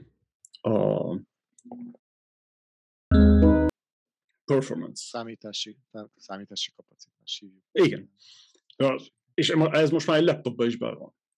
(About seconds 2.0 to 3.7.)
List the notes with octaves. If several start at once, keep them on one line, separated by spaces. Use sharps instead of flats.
D#2 G#3 C4
D#4 B4